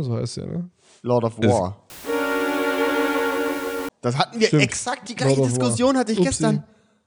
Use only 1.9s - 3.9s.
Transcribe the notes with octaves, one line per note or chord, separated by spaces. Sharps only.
C#4 D4 F#4 A#4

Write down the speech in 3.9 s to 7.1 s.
Das hatten wir Stimmt. exakt die gleiche War. Diskussion hatte ich Upsi. gestern.